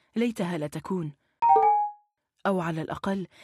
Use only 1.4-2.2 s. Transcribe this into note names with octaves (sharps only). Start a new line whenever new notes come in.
A#5
G5
A4
G#5